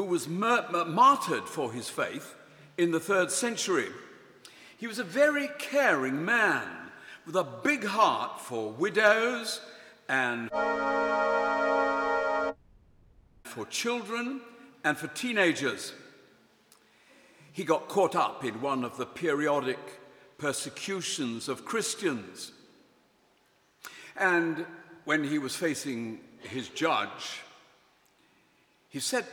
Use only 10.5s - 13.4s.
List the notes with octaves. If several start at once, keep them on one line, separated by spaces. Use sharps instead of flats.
A3 C#4 A#4 D#5